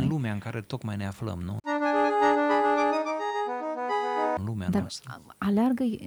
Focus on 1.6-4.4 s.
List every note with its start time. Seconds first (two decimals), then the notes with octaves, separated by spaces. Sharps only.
1.66 D4 A#5
1.80 D4 G#5
1.94 G#4
2.03 G#5
2.08 G#4
2.21 D4 A#5
2.36 D4
2.49 G#4 B5
2.63 D4
2.77 G#4 D6
2.92 D#4 D#6
3.05 D#4 D6
3.19 G#4 A#5
3.34 G#4
3.47 B3
3.61 D#4
3.76 B3
3.89 G#4 B5
4.03 B3
4.17 D#4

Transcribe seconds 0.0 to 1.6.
în lumea în care tocmai ne aflăm, nu?